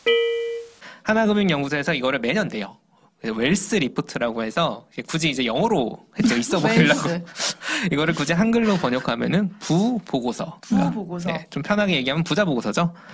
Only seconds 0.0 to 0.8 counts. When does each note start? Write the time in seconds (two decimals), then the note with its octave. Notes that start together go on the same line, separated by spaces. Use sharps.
0.06 A#4 B6 D7 F#7 G7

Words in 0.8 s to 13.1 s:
하나금융연구소에서 이거를 매년 내요. 그래서 웰스 리포트라고 해서 굳이 이제 영어로 했죠. 있어 보이려고. 이거를 굳이 한글로 번역하면은 부 보고서. 부 보고서. 네, 좀 편하게 얘기하면 부자 보고서죠.